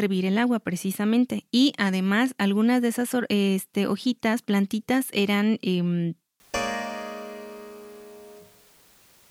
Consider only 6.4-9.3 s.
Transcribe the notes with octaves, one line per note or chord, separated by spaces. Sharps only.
G#3 A#3 D#4 G#4 C#5 D5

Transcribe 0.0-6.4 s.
hervir el agua precisamente. Y además algunas de esas este, hojitas, plantitas, eran em,